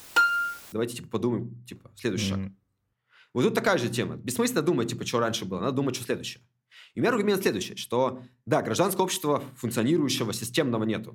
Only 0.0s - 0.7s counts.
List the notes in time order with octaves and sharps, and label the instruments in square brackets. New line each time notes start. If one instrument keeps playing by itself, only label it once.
[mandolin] F6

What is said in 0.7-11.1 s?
Давайте, типа, подумаем, типа, следующий mm-hmm. шаг. Вот тут такая же тема. Бессмысленно думать, типа, что раньше было, надо думать, что следующее. И у меня аргумент следующий, что да, гражданского общества функционирующего, системного нету.